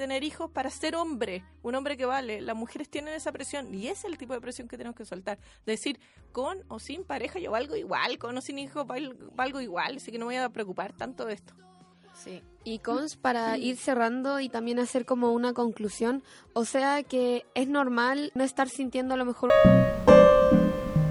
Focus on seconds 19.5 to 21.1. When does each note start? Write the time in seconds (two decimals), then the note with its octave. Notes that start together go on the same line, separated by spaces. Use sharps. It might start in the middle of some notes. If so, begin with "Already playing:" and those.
Already playing: C#5 D#5
19.64 B2 F#3 A3 C4
20.07 F3 G#3 B3 D4 C5 D5
20.51 F3 G#3 B3 D4
20.96 D#3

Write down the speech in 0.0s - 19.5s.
tener hijos para ser hombre, un hombre que vale. Las mujeres tienen esa presión y ese es el tipo de presión que tenemos que soltar. Decir, con o sin pareja yo valgo igual, con o sin hijos val- valgo igual, así que no me voy a preocupar tanto de esto. Sí. Y Cons, para ir cerrando y también hacer como una conclusión, o sea que es normal no estar sintiendo a lo mejor